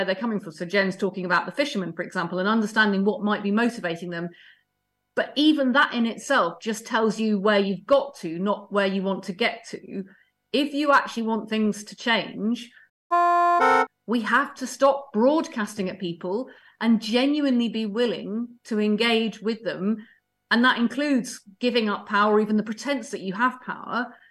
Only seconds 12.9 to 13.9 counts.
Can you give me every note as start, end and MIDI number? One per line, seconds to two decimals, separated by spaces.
13.12 13.58 65
13.60 13.82 60
13.60 13.82 69
13.60 13.82 70
13.60 13.82 78